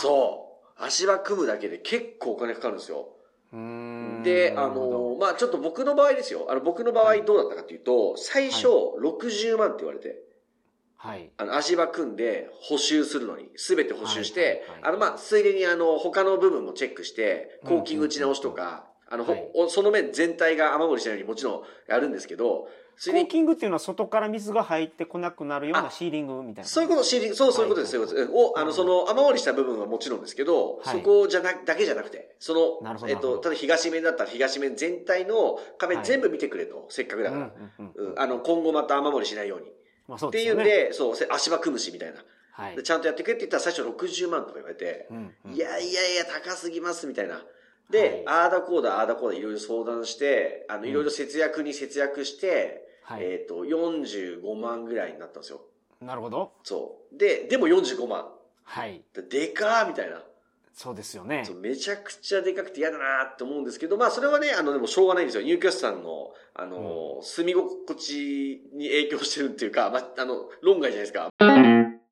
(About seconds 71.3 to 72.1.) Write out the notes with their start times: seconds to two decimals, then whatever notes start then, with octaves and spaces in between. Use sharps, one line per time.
71.41 G#3
71.49 C#4
71.56 C3
71.64 A#2